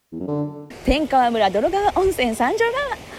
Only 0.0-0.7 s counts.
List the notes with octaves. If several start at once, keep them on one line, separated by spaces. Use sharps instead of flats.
E2
F#2
D3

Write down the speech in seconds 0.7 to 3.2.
天川村泥川温泉三条川